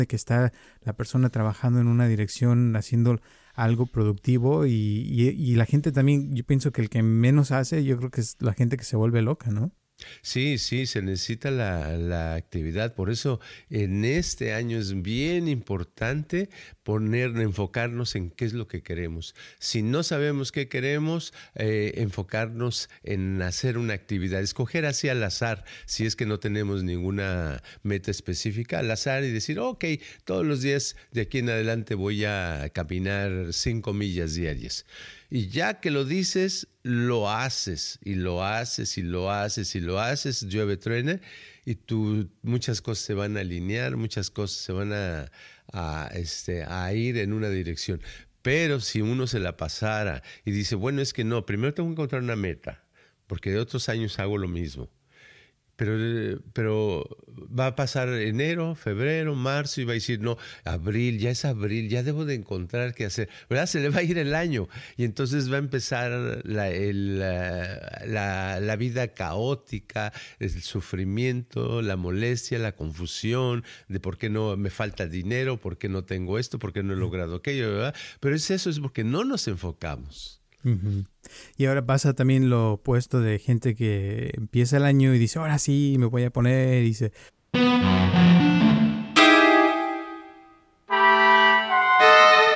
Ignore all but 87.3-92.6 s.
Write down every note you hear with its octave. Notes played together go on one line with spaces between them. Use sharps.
B3
F#2
F3 F#5
D4
D#2 A3
D#4 E4 G4 G#4
A3 G4 B5
F#5 C6
A4 D#5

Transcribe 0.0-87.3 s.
De que está la persona trabajando en una dirección, haciendo algo productivo y, y la gente también, yo pienso que el que menos hace, yo creo que es la gente que se vuelve loca, ¿no? Sí, sí, se necesita la, actividad. Por eso en este año es bien importante poner, enfocarnos en qué es lo que queremos. Si no sabemos qué queremos, eh, enfocarnos en hacer una actividad, escoger así al azar, si es que no tenemos ninguna meta específica, al azar y decir, ok, todos los días de aquí en adelante voy a caminar cinco millas diarias. Y ya que lo dices, lo haces y lo haces y lo haces y lo haces, llueve, truene, y tú, muchas cosas se van a alinear, muchas cosas se van a, a, este, a ir en una dirección. Pero si uno se la pasara y dice, bueno, es que no, primero tengo que encontrar una meta, porque de otros años hago lo mismo pero, pero va a pasar enero, febrero, marzo y va a decir, no, abril, ya es abril, ya debo de encontrar qué hacer, ¿verdad? Se le va a ir el año y entonces va a empezar la, la, la vida caótica, el sufrimiento, la molestia, la confusión de por qué no me falta dinero, por qué no tengo esto, por qué no he logrado aquello, ¿verdad? Pero es eso, es porque no nos enfocamos. Y ahora pasa también lo opuesto de gente que empieza el año y dice, ahora sí, me voy a poner y se